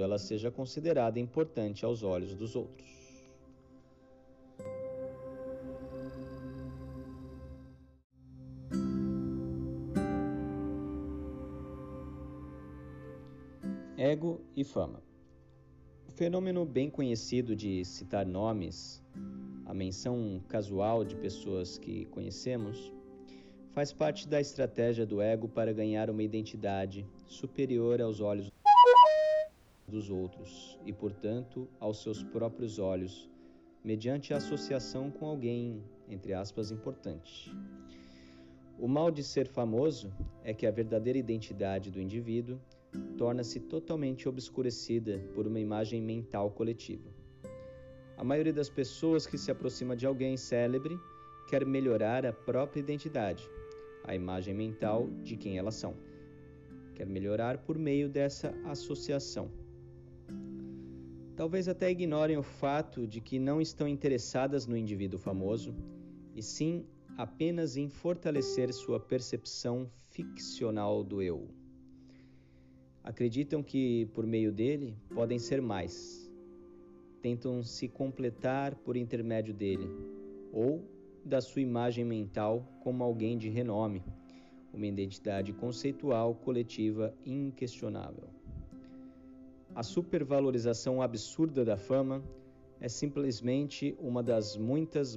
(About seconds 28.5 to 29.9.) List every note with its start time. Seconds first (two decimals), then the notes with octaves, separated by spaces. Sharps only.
28.66 G#5
28.75 B5
28.85 B4
28.95 B5
29.04 D#5